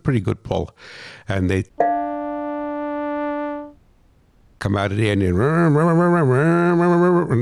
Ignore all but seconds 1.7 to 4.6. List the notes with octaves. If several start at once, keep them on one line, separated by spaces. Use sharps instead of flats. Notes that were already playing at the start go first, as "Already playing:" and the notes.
D4 D5 F5